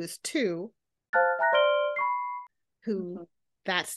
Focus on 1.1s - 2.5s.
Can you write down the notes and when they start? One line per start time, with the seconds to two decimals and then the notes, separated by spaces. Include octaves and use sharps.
1.13 C5 F5 A5 F6 F#6 A6
1.39 E5 G#5 A#5 F#6 A#6
1.52 C5 D5 C6 F6 D7 G7
1.96 B5 C#6 C7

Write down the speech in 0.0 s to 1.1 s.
is two,